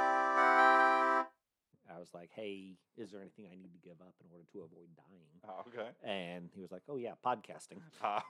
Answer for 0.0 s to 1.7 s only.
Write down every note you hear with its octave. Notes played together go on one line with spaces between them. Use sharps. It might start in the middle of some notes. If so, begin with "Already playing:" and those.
Already playing: C4 E4 G4 D5
F#5
G5
G5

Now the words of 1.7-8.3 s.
I was like, "Hey, is there anything I need to give up in order to avoid dying?" Oh, okay. And he was like, "Oh yeah, podcasting." Ah.